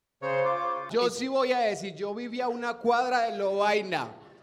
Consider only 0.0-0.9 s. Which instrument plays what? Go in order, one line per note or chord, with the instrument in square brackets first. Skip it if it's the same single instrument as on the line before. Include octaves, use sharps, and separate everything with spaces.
[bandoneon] C#3 C#5 [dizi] C5
[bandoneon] F4 [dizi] D6